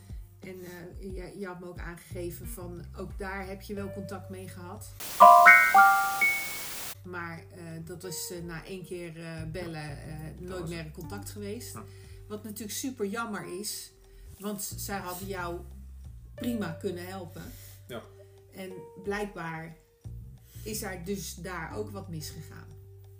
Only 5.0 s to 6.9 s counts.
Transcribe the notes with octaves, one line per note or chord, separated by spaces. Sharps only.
D#5 F5 B5 C6 D6
E6 F#6 G6 A#6 C7 C#7
G5 D6 F6
C#7